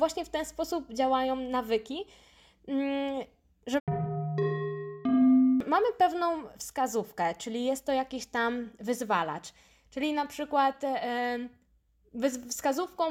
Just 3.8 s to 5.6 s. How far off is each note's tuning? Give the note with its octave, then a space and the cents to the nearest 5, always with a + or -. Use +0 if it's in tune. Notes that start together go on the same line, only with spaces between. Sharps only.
D#3 -40
G#4 -40
C4 -25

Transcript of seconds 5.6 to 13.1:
mamy pewną wskazówkę, czyli jest to jakiś tam wyzwalacz. Czyli na przykład. Wskazówką